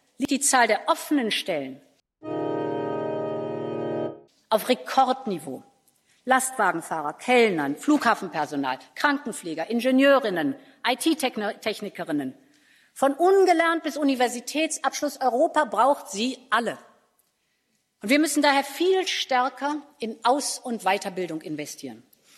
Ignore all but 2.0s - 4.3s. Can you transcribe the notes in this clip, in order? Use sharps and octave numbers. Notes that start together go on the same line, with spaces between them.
D#2 A#2 C#3 D#4 D#5